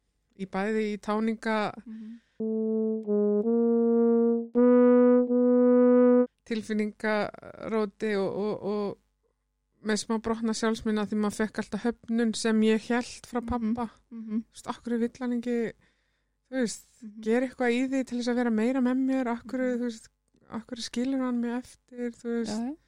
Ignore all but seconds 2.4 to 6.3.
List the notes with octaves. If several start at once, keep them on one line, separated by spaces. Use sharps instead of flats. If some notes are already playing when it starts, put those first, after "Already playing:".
Already playing: A3
G#3
A#3
B3
B3